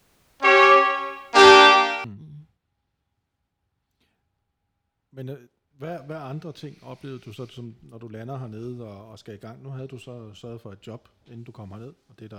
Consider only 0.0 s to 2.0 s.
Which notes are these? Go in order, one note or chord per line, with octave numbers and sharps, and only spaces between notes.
C#4 G4 C#5
A#3 D4 G4